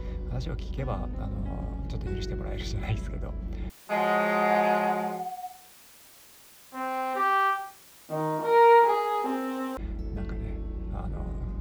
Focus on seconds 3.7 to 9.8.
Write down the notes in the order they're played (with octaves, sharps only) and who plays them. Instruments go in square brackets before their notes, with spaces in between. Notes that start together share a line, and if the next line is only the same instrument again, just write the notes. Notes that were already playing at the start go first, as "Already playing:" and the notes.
[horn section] F3 F#3 G#3 [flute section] F#5
[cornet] C4
G4
[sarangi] D#3
A#4
G#4
C4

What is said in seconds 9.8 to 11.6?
なんかね、あの